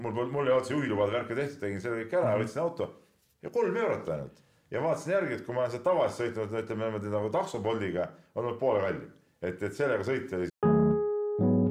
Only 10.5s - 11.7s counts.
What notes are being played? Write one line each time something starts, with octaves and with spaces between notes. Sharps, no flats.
D#2 D#3 F#3 A3 G#4
G#2 F#3 B3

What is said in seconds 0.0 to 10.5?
mul, mul ei olnud see juhilubade värke tehtud, tegin selle kõik ära, võtsin auto. Ja kolm eurot ainult. Ja vaatasin järgi, et kui ma olen sealt tavaliselt sõitnud, ütleme niimoodi nagu taksoboldiga, on olnud poole kallim et, et sellega sõita oli